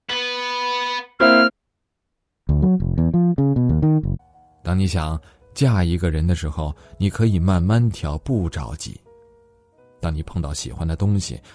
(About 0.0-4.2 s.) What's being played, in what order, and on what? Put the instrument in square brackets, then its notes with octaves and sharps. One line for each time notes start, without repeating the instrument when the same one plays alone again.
[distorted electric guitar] B3 B4 [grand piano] F#7
[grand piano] A#3 C4 E4 [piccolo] F6
[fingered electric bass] D2
F#3
F1
E2
F3
C#3
B2
D#2
D#3
F#1